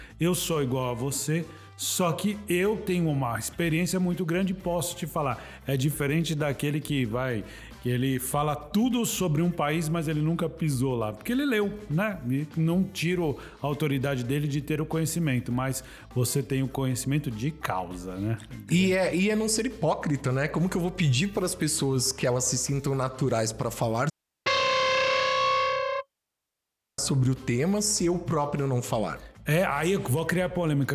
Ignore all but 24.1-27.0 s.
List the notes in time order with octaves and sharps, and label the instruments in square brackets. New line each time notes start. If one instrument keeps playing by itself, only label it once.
[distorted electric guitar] C5 C#5